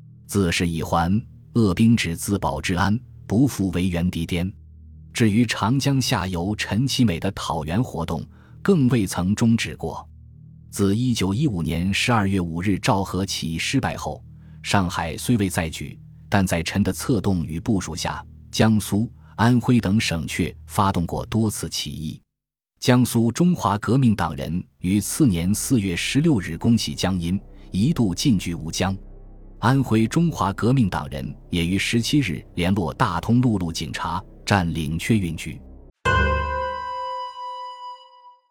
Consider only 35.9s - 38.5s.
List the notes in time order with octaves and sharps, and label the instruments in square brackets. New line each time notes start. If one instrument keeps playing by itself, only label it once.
[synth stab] D2 G2 F#6 [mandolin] C5 [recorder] B5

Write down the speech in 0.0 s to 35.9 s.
自是已还，恶兵只自保治安，不复为原敌颠。至于长江下游陈其美的讨袁活动，更未曾终止过。自一九一五年十二月五日赵和起义失败后，上海虽未再举。但在陈的策动与部署下，江苏、安徽等省却发动过多次起义。江苏中华革命党人于次年四月十六日攻袭江阴，一度进据吴江。安徽中华革命党人也于十七日联络大通陆路警察，占领缺运局。